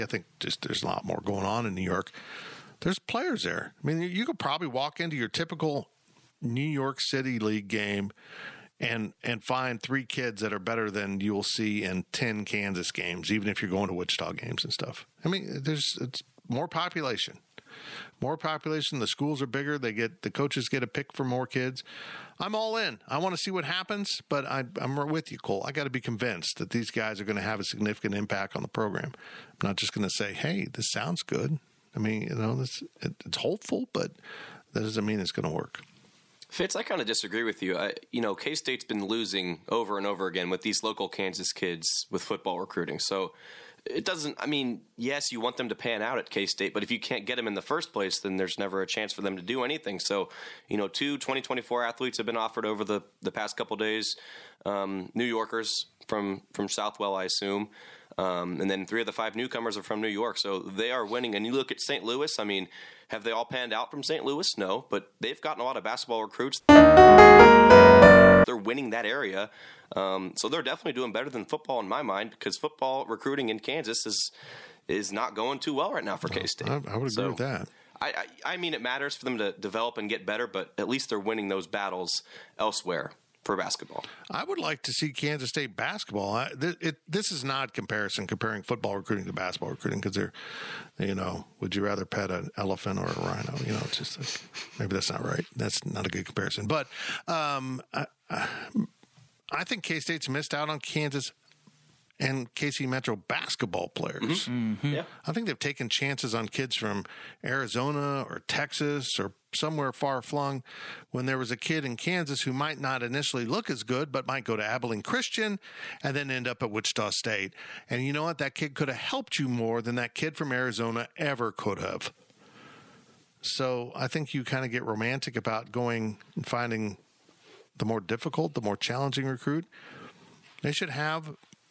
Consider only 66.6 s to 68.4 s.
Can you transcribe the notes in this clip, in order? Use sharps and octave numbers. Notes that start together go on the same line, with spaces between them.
D4
D#2 D#4
F#4
G#3
G#4
A#3 A#4
F#2 B4
F#1 D5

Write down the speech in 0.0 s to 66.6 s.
I think just there's a lot more going on in New York. There's players there. I mean, you could probably walk into your typical New York City League game and and find three kids that are better than you'll see in 10 Kansas games, even if you're going to Wichita games and stuff. I mean, there's it's more population more population. The schools are bigger. They get the coaches get a pick for more kids. I'm all in. I want to see what happens, but I, am with you, Cole. I got to be convinced that these guys are going to have a significant impact on the program. I'm not just going to say, "Hey, this sounds good." I mean, you know, this it, it's hopeful, but that doesn't mean it's going to work. Fitz, I kind of disagree with you. I, you know, K State's been losing over and over again with these local Kansas kids with football recruiting. So it doesn't. I mean, yes, you want them to pan out at K State, but if you can't get them in the first place, then there's never a chance for them to do anything. So, you know, two 2024 athletes have been offered over the the past couple days. Um, New Yorkers from from Southwell, I assume. Um, and then three of the five newcomers are from New York, so they are winning. And you look at St. Louis. I mean, have they all panned out from St. Louis? No, but they've gotten a lot of basketball recruits.